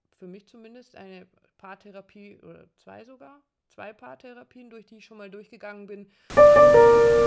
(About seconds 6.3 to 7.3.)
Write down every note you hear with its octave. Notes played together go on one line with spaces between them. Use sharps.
D5
D5
A#4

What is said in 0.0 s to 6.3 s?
für mich zumindest eine Paartherapie oder zwei sogar, zwei Paartherapien, durch die ich schon mal durchgegangen bin,